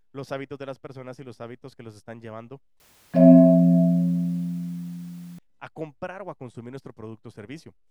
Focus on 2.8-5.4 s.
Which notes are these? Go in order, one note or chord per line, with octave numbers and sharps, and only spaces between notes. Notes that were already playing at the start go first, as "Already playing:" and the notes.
F3 C4 C#5 E5